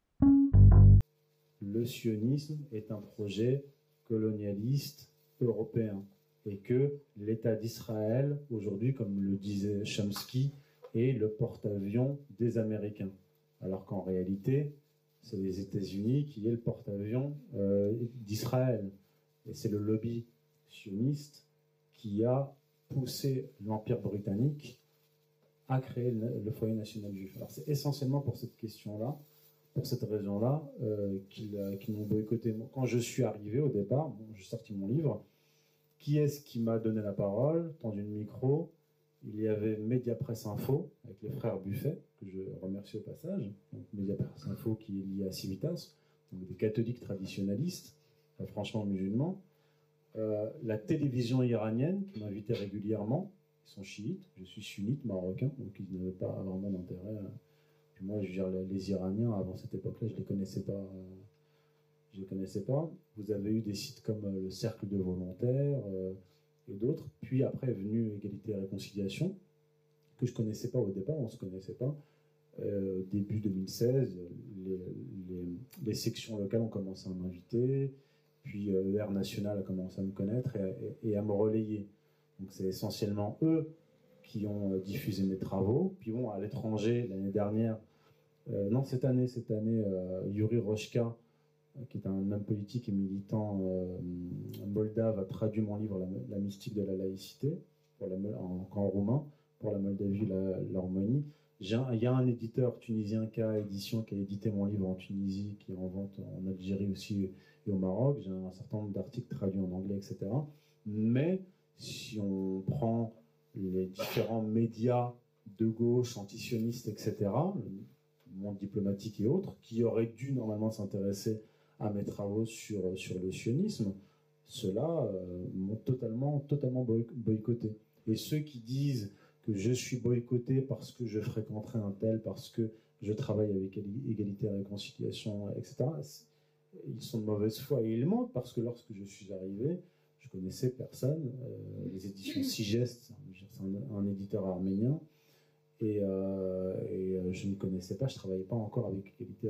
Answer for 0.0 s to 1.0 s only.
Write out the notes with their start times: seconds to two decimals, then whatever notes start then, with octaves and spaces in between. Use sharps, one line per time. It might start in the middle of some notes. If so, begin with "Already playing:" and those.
0.22 C#4
0.54 G1
0.71 G1